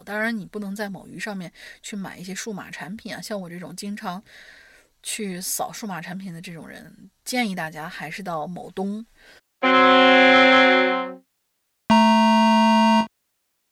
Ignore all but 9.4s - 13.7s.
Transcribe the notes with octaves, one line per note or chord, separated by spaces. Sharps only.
F#3 C4
A3 A#5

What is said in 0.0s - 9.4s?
当然，你不能在某鱼上面去买一些数码产品啊。像我这种经常去扫数码产品的这种人，建议大家还是到某东